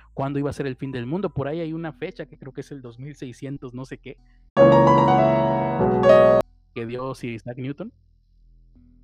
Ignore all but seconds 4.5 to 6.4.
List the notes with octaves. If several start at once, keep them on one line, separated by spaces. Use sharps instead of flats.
C#2 C#3 E3 A#3 C#5
A#5
B5
A#5
F#5
E5
B1 B2 G#3
C#5
D#5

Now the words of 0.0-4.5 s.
cuándo iba a ser el fin del mundo. Por ahí hay una fecha que creo que es el 2600, no sé qué,